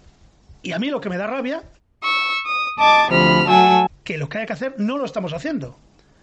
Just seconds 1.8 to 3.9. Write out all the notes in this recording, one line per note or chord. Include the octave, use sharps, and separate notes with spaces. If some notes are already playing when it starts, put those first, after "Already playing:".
C#6 E6
D#6
D#5 A5 D6 G#6 A6
D2 C3 F3 B5 F6
F#3 A3 F#4 G#5 A5 E6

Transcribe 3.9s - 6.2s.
que lo que hay que hacer no lo estamos haciendo.